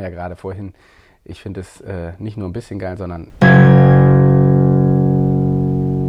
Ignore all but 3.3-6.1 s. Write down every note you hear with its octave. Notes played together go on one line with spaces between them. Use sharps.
F#1 G#6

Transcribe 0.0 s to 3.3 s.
wir ja gerade vorhin. Ich finde es äh, nicht nur ein bisschen geil, sondern